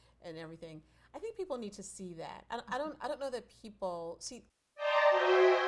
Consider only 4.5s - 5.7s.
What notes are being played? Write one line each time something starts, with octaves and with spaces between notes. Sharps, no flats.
D5 D#5 G5 A5 A#5 C6
F#4 C5 D#5 E5 G5 G#5